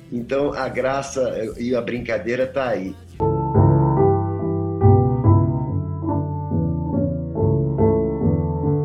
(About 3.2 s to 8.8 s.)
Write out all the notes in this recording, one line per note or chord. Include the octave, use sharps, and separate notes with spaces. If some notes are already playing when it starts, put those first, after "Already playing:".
Already playing: C#2 C#3 E3 A4
C#2 C#3 E3
G2 E3 G4
G2 E3
C#2 B2 G4
C#2 B2 E4
F#2 D3
E4
F#2 D3 D4
E2 C#3 E3
D4
E2 C#3 E3 C#4
C#2 C#3 E3 A3
C#2 C#3 E3 A3
E2 D3
D3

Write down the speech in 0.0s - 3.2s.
Então a graça e a brincadeira está aí.